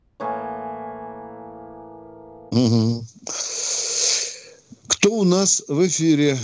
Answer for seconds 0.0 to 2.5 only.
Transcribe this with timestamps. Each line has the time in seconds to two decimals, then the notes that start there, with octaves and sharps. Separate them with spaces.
0.20 A2 E3 A#3 G#5